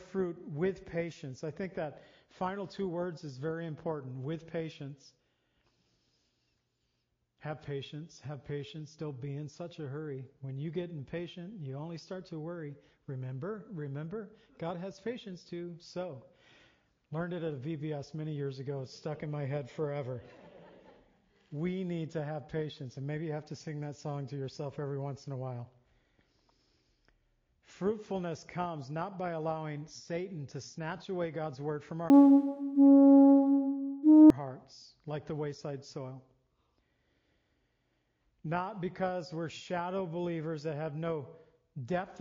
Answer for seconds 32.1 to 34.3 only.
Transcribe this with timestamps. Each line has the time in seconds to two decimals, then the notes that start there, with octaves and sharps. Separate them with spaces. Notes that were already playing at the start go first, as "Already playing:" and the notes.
Already playing: C#4
32.75 C#4
34.04 D#4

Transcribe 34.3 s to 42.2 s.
hearts, like the wayside soil not because we're shadow believers that have no depth